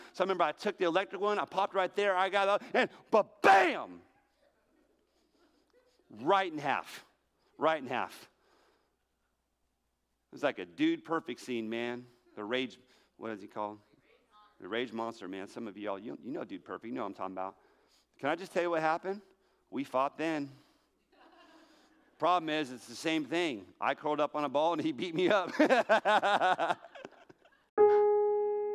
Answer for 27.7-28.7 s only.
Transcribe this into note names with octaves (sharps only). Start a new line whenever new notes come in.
G#4